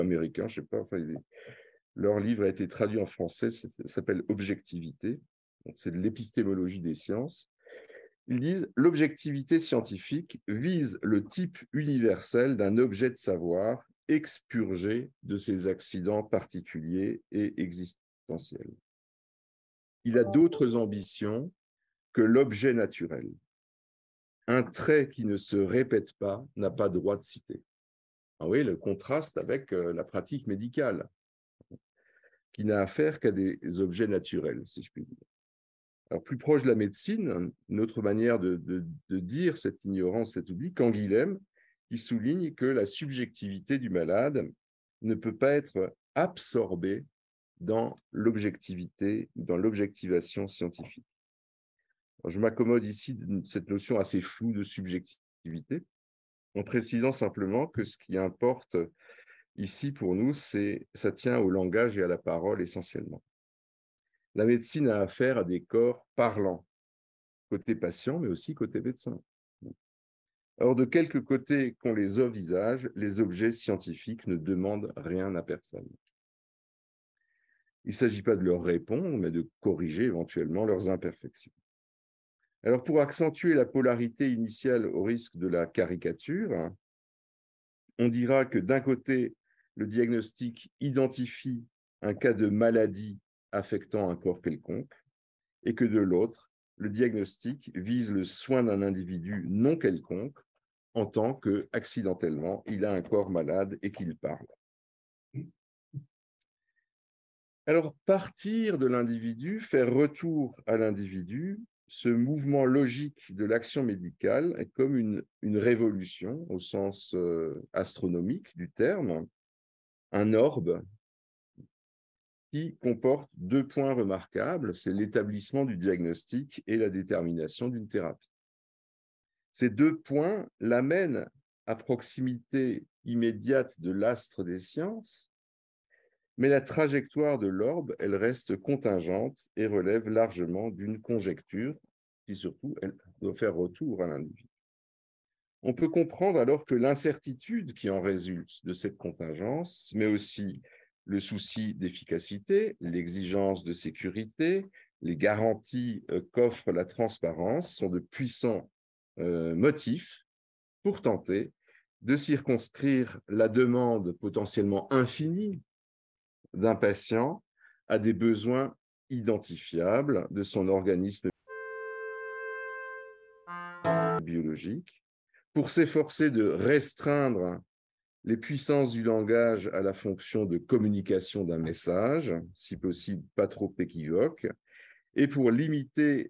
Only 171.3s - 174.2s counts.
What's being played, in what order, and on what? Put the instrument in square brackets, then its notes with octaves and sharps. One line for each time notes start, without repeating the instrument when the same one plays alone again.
[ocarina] A4 [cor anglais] C5
[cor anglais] F3
[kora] E3 [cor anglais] F3 [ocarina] C#4 [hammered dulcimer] A4 E5 F#5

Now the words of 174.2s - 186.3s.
biologique, pour s'efforcer de restreindre les puissances du langage à la fonction de communication d'un message, si possible pas trop équivoque, et pour limiter